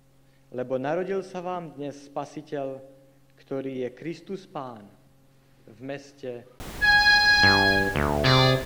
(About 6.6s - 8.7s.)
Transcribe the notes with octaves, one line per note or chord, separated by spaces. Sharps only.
G#5
G2
D2
C3 G#4 D5